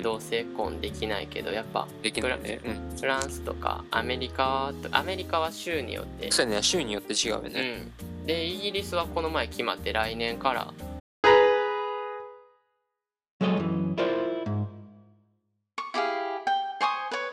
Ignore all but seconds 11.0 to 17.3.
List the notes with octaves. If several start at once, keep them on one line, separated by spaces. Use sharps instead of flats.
G#4 B4 A#5 B5
F#3 G#3 A4 C#5 D#5
F#2 E3
E4 F4 A#4 C5 D5
G#2
C#6
E4 G4 G#4 F5
G5
C5 G#5 C#6 D#6
B4 C#5